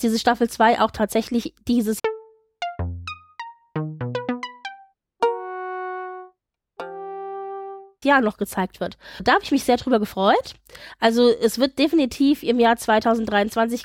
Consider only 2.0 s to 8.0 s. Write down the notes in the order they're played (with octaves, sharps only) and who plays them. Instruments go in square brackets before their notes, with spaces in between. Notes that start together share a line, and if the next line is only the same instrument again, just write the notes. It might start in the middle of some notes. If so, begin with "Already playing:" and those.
[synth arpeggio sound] A4
F5
F2
D#6
A#5
D#3
B2
B4
B3
B5
G5
[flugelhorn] F#4 [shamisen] A#4
[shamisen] F3 [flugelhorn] G4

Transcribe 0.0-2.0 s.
diese Staffel 2 auch tatsächlich dieses